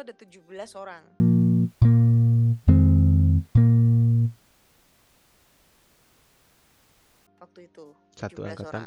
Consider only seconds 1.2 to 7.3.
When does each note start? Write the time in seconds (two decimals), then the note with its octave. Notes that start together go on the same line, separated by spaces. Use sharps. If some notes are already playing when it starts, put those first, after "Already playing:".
Already playing: A#2 F3 A#3
1.81 A#2 A#3
2.67 F2 D#3 G#3 C4
3.55 A#2 A#3